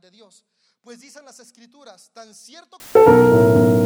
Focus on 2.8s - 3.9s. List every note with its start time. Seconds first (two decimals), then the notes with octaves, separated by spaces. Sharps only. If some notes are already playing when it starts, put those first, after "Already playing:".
2.95 A4
3.06 B1 A#4
3.31 A2
3.55 B1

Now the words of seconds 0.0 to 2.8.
de Dios, pues dicen las escrituras, tan cierto